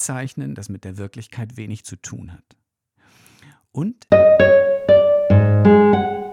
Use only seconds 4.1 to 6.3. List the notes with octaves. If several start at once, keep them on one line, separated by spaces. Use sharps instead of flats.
D#5
C#5
D5
G#2
G#3
F#5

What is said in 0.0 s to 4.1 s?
zeichnen, das mit der Wirklichkeit wenig zu tun hat. Und